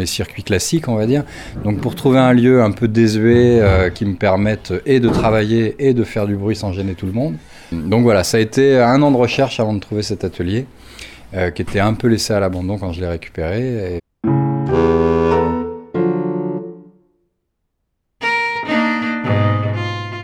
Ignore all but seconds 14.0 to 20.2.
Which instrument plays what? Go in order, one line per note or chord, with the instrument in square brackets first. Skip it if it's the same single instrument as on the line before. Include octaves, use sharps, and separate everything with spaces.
[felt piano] A2 C#3
[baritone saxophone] E2 [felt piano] G4
[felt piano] B3 A4 A#5
[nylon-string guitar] D3 F3 F#3
[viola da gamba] A#4
A#3 D4 D#4
G#2 B2
F4